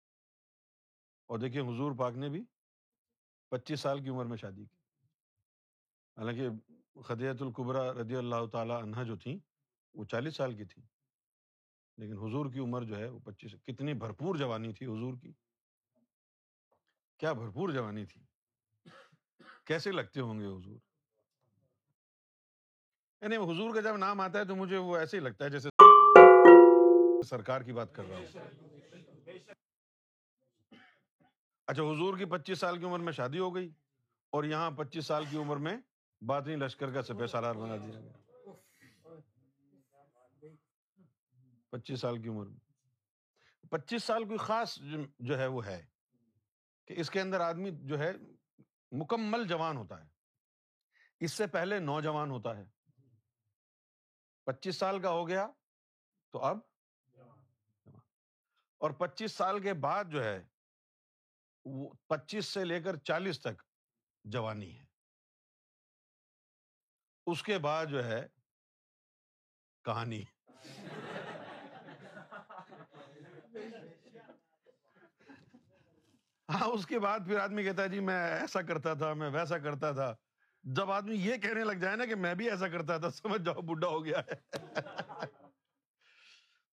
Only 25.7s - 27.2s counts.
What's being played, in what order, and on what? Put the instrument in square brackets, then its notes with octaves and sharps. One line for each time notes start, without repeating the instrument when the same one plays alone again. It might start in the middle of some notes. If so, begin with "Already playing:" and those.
[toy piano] G#4 A5 C6 D6
F#4 G#4 B4 C5 F5 G#5
F4 B4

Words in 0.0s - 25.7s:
اور دیکھیے حضور پاک نے بھی پچیس سال کی عمر میں شادی کی۔ حالانکہ خدیت القبرا رضی اللہ تعالی عنہ جو تھیں، وہ چالیس سال کی تھیں۔ لیکن حضور کی عمر جو ہے وہ پچیس، کتنی بھرپور جوانی تھی حضور کی۔ کیا بھرپور جوانی تھی۔ کیسے لگتے ہوں گے حضور؟ یعنی حضور کا جب نام آتا ہے تو مجھے وہ ایسے ہی لگتا ہے جیسے